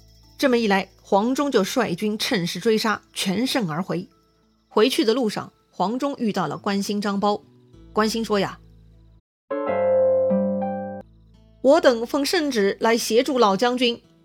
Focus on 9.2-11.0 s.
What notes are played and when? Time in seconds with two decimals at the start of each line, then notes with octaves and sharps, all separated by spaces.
9.50 D4 A4 C#5 C6
9.66 G2 C5 E5 F5 G#5 E6
10.30 G3
10.61 G5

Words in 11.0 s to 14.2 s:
：“我等奉圣旨来协助老将军，